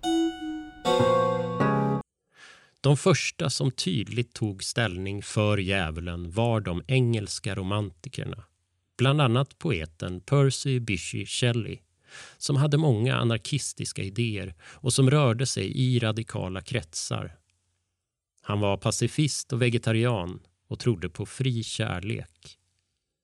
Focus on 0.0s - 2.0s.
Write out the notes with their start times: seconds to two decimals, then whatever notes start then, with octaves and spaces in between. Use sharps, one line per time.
0.04 E4 F#5
0.39 D#4
0.85 F3 B3 F#4 C5
1.00 A#2
1.60 C#3 G#3 G4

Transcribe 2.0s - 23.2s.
De första som tydligt tog ställning för djävulen var de engelska romantikerna. Bland annat poeten Percy Bysshe Shelley som hade många anarkistiska idéer och som rörde sig i radikala kretsar. Han var pacifist och vegetarian och trodde på fri kärlek.